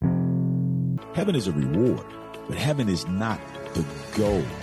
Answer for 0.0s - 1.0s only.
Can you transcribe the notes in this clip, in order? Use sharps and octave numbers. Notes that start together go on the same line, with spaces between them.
F1 F2 C3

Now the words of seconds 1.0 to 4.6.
Heaven is a reward, but heaven is not the goal.